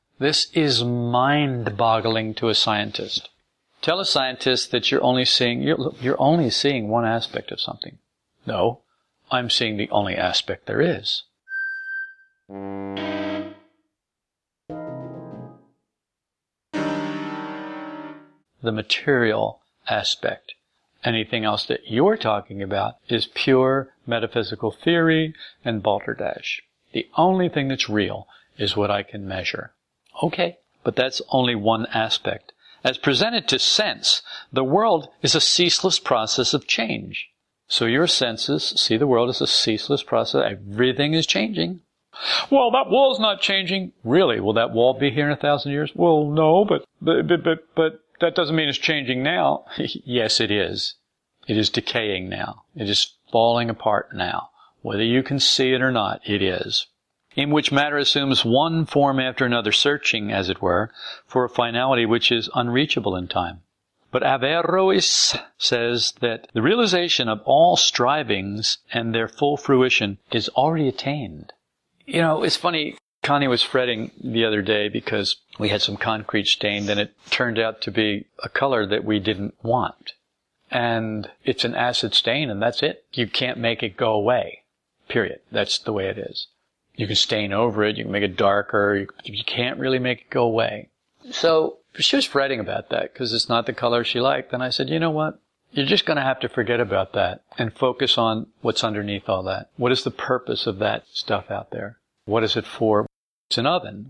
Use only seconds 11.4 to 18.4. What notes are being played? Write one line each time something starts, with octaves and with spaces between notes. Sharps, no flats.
G6
G2
D#4 E4
E3 D#4 A4 B4 D#5 F5
C3 C4 E4 G#4
A#3 E4 F4 G#4
F3 C5
B2 F#3 A3 C#4 G#4
D#3 F#3 G3 D4 D#4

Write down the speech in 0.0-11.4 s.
This is mind-boggling to a scientist. Tell a scientist that you're only seeing, you're, you're only seeing one aspect of something. No, I'm seeing the only aspect there is.